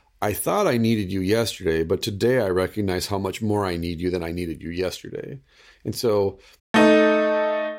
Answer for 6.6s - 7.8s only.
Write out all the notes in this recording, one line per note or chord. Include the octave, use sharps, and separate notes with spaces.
A3 D#4